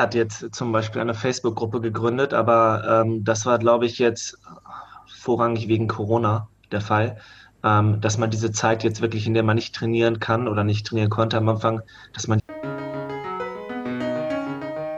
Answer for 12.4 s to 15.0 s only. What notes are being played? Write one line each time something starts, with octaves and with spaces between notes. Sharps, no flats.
D#4
C#3
D#4
C#3
G#4
F#3
B4
G#3
B3
B2
D#4
D#3
C#4
C#3
D#4
D#3